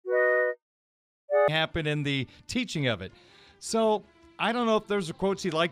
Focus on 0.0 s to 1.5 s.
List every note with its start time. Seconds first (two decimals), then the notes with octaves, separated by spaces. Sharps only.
0.05 F#4 B4 D#5
1.30 G#4 D5 F#5